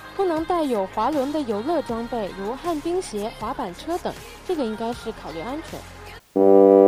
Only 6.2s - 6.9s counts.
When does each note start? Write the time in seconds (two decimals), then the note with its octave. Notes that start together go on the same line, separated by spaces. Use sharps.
6.37 G2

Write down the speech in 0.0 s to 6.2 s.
不能带有滑轮的游乐装备，如旱冰鞋、滑板车等，这个应该是考虑安全。